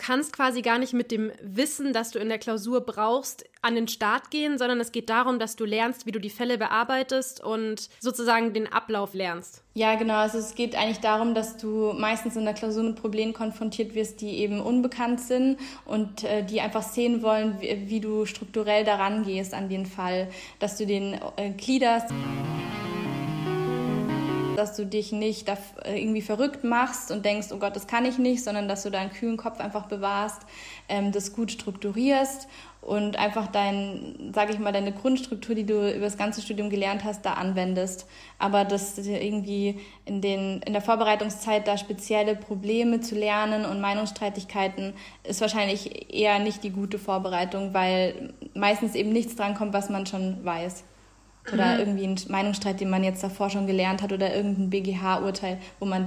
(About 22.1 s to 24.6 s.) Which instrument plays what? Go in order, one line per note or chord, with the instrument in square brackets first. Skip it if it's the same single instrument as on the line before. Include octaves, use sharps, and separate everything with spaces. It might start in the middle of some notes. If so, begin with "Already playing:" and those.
Already playing: [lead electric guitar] C#3 [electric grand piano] A#3
[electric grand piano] A#2
[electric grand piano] A#2 [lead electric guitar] D#3
[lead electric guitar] F3
[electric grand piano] A#2
[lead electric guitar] G#3
[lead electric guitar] F3 [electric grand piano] G#3
[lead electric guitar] C#3 [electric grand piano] D#4
[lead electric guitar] D#3 [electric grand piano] G#3
[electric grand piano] F#4
B3
G#3
[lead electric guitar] C#3 [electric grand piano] D#4
[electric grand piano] F#4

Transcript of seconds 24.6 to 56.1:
dass du dich nicht da, äh, irgendwie verrückt machst und denkst, oh Gott, das kann ich nicht, sondern dass du deinen kühlen Kopf einfach bewahrst, ähm, das gut strukturierst und einfach dein, sage ich mal, deine Grundstruktur, die du über das ganze Studium gelernt hast, da anwendest. Aber das irgendwie in den in der Vorbereitungszeit da spezielle Probleme zu lernen und Meinungsstreitigkeiten ist wahrscheinlich eher nicht die gute Vorbereitung, weil meistens eben nichts drankommt, was man schon weiß. Oder mhm. irgendwie ein Meinungsstreit, den man jetzt davor schon gelernt hat oder irgendein BGH-Urteil, wo man